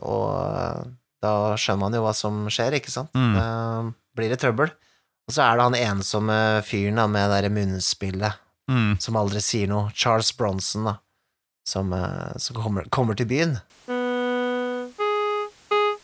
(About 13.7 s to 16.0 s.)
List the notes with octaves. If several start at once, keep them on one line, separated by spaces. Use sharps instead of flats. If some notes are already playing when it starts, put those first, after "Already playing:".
B3
G#4
G#4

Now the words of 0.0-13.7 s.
Og eh, da skjønner man jo hva som skjer, ikke sant. Mm. Da blir det trøbbel. Og så er det han ensomme fyren med det munnspillet Mm. som aldri sier noe. Charles Bronson, da. Som, eh, som kommer, kommer til byen.